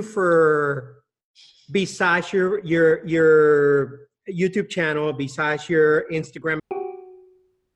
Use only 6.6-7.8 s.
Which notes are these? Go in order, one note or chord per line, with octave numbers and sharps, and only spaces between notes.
F#4 G4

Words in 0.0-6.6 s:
for besides your your your YouTube channel, besides your Instagram